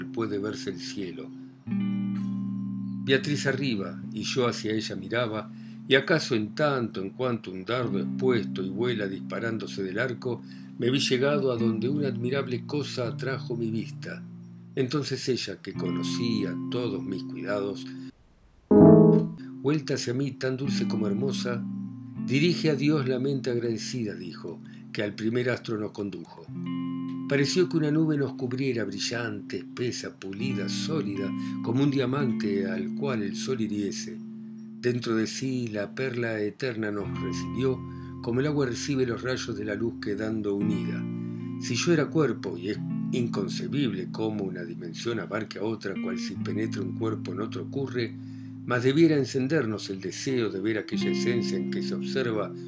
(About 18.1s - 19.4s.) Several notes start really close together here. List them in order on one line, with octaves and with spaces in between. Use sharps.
G#3 D#4 E3 A3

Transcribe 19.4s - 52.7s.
vuelta hacia mí tan dulce como hermosa, dirige a Dios la mente agradecida, dijo, que al primer astro nos condujo. Pareció que una nube nos cubriera brillante, espesa, pulida, sólida, como un diamante al cual el sol hiriese. Dentro de sí la perla eterna nos recibió, como el agua recibe los rayos de la luz quedando unida. Si yo era cuerpo, y es inconcebible cómo una dimensión abarque a otra, cual si penetra un cuerpo en otro ocurre, mas debiera encendernos el deseo de ver aquella esencia en que se observa